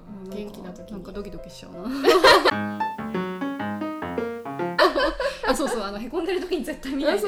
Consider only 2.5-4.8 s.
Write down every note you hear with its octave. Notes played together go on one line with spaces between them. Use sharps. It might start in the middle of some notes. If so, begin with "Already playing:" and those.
G#2
A5
D2
F#3
C#4
G#2
D#4
F2
A#3
C#3
F3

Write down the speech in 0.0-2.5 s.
元気な時に。なんかドキドキしちゃうな。